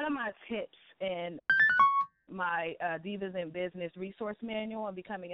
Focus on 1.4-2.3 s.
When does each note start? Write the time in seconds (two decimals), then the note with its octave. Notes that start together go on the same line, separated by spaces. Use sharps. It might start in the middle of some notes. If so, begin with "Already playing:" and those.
1.50 G6
1.60 A6
1.70 F#6
1.79 C#6